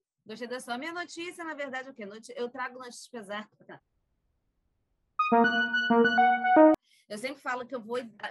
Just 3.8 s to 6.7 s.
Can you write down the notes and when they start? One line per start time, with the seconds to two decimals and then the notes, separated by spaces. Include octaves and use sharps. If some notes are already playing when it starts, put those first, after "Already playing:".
5.19 D#6
5.32 A#3
5.44 F#6
5.73 F#6
5.90 A#3
6.05 F#6
6.18 F#5
6.44 F#5
6.56 D#4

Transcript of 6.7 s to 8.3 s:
Eu sempre falo que eu vou, eu,